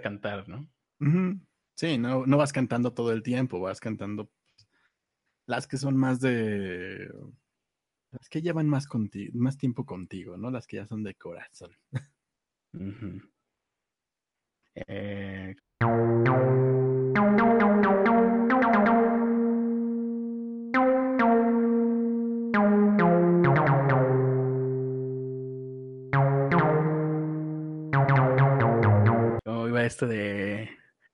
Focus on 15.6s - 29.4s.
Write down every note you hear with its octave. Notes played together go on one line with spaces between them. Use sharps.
A#2
C3
G#3
A#3
G#3
G3
A#3
C4
A#3
G#3
A#3
C4
A#3
G#3
F3
C#3
D#3
C#3
C3
C#3
F3
D#3
C#3
C#3
C3
C#3
A#2
G#2
A#2